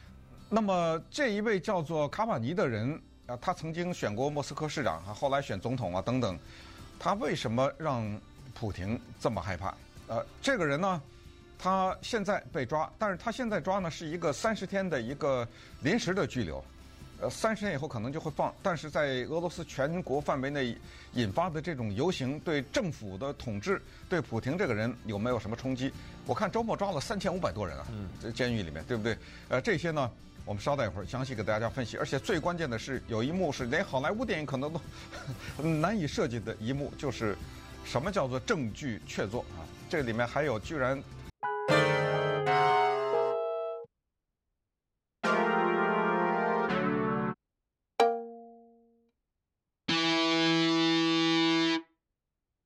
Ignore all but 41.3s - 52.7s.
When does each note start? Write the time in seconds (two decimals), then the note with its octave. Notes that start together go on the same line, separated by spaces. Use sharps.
41.43 G#4 G#5 B5 F#6
41.68 F#2 D3 D#3 A3 C5 D5 G5
42.14 G5
42.46 C3 F#5
43.13 A#4 E5 G#5
45.23 F3 G#3 A3 F4 G4 A#4
46.68 C2 D3 F#3 A3
48.00 A#3 G5
49.89 E4 B4